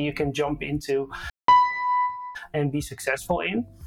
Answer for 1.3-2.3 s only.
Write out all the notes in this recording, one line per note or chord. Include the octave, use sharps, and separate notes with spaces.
B5